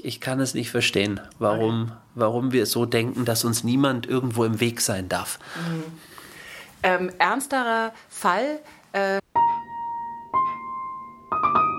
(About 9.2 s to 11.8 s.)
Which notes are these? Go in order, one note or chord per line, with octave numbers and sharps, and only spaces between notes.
A#5
C6
D#6
D6
D#6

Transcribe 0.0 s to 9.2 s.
ich kann es nicht verstehen, warum, warum wir so denken, dass uns niemand irgendwo im Weg sein darf. Mhm. Ähm, ernsterer Fall, äh,